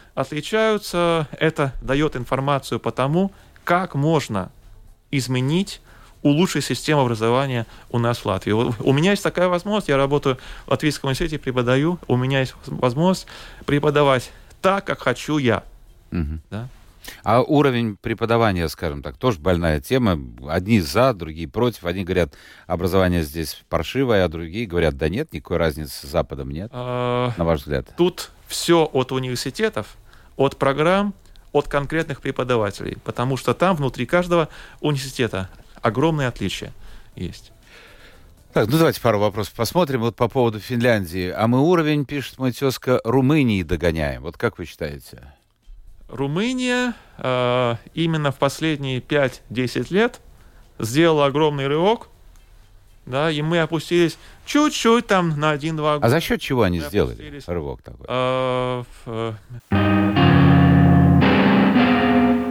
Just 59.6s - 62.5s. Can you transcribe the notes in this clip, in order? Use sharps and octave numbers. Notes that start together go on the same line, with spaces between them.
G2 D#4
F2 C#3 F4
G3 A3 C4 D4 G#4 B4
B3 C4 G#4 F5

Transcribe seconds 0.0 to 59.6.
отличаются. Это дает информацию по тому, как можно изменить улучшить систему образования у нас в Латвии. У меня есть такая возможность, я работаю в Латвийском университете, преподаю, у меня есть возможность преподавать так, как хочу я. Угу. Да? А уровень преподавания, скажем так, тоже больная тема. Одни за, другие против. Одни говорят, образование здесь паршивое, а другие говорят, да нет, никакой разницы с Западом нет, а, на ваш взгляд. Тут все от университетов, от программ, от конкретных преподавателей, потому что там внутри каждого университета огромные отличия есть. Так, ну давайте пару вопросов посмотрим. Вот по поводу Финляндии. А мы уровень, пишет мой тезка, Румынии догоняем. Вот как вы считаете? Румыния э, именно в последние 5-10 лет сделала огромный рывок, да, и мы опустились чуть-чуть там на 1-2 года. А за счет чего они Мы сделали опустились. рывок такой? Э, э,